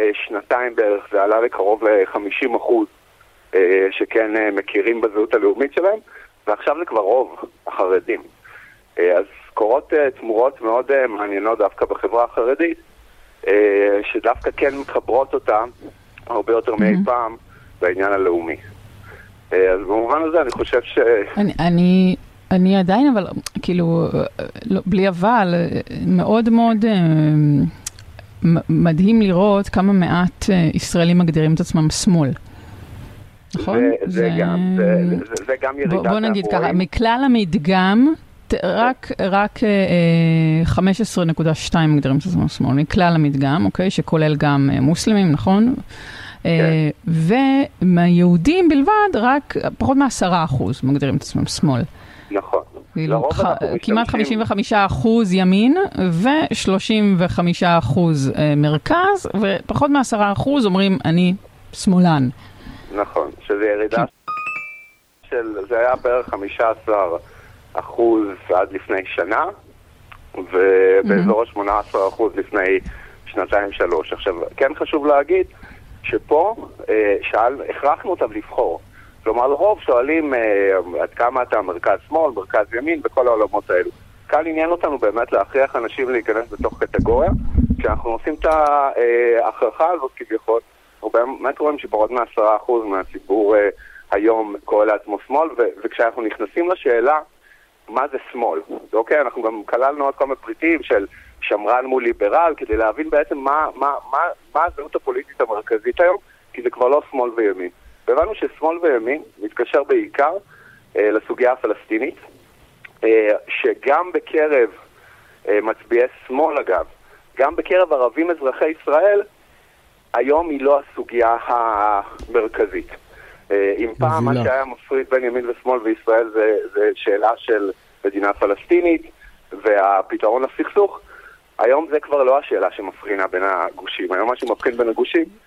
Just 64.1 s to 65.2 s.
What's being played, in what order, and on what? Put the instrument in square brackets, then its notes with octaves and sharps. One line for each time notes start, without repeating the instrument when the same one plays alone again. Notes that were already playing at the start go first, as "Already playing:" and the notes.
[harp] D#6
D#7
E7
D7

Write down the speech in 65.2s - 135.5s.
של, זה היה בערך 15 אחוז עד לפני שנה, ובאזור ה-18 אחוז לפני שנתיים-שלוש. עכשיו, כן חשוב להגיד, שפה אה, שאל, הכרחנו אותם לבחור. כלומר, לרוב שואלים אה, עד כמה אתה מרכז-שמאל, מרכז-ימין, בכל העולמות האלו. כאן עניין אותנו באמת להכריח אנשים להיכנס בתוך קטגוריה. כשאנחנו עושים את ההכרחה הזאת כביכול, אנחנו באמת רואים שפחות מעשרה אחוז מהציבור אה, היום קורא לעצמו שמאל, וכשאנחנו נכנסים לשאלה מה זה שמאל, אוקיי? אנחנו גם כללנו עוד כמה פריטים של שמרן מול ליברל, כדי להבין בעצם מה, מה, מה, מה הזהות הפוליטית המרכזית היום, כי זה כבר לא שמאל וימין. והבנו ששמאל וימין מתקשר בעיקר אה, לסוגיה הפלסטינית, אה, שגם בקרב אה, מצביעי שמאל אגב, גם בקרב ערבים אזרחי ישראל, היום היא לא הסוגיה המרכזית. אה, אם פעם מה שהיה מפריד בין ימין ושמאל בישראל זה, זה שאלה של מדינה פלסטינית והפתרון לסכסוך, היום זה כבר לא השאלה שמבחינה בין הגושים, היום מה שמבחין בין הגושים